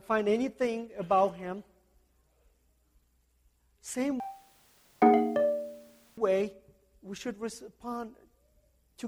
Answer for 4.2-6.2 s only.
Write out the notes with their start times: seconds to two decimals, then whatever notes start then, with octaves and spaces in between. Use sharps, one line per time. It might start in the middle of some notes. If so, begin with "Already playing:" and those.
Already playing: G5
5.02 A#3 D#4 G#4 F#5
5.14 F5
5.36 D5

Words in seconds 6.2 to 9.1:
way, we should respond to